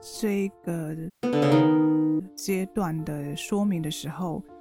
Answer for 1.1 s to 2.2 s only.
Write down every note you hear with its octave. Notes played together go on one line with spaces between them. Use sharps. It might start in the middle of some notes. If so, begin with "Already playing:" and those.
B3
D3
C#3
D#3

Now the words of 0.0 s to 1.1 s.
这个